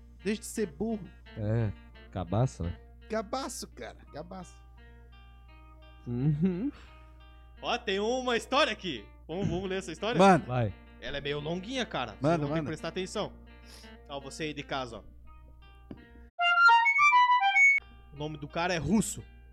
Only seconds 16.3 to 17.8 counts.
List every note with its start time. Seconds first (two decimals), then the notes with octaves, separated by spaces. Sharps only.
16.39 F5
16.56 F6
16.68 A#5
16.85 C#7
16.98 D6
17.12 B5
17.28 B5
17.40 G5
17.55 C#7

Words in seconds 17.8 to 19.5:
O nome do cara é Russo.